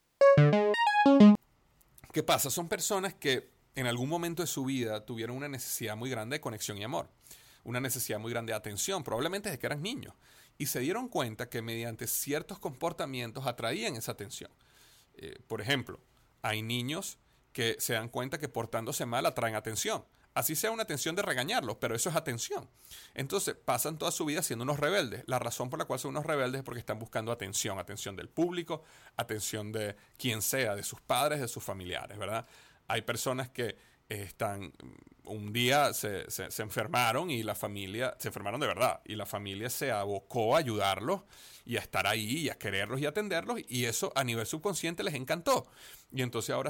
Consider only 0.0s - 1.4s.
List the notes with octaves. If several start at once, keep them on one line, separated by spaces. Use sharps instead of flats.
C#5
D3
G#3
A#5
G#5
C#4
G#3